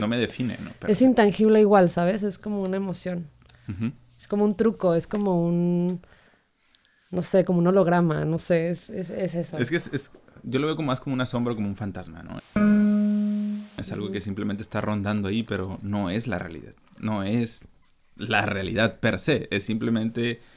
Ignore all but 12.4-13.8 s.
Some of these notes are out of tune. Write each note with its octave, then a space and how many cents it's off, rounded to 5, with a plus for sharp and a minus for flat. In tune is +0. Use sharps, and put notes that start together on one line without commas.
G#3 +5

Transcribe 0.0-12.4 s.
No me define, ¿no? Es intangible igual, ¿sabes? Es como una emoción. Es como un truco, es como un... No sé, como un holograma, no sé, es, es, es eso. Es que es, yo lo veo como más como un asombro, como un fantasma, ¿no?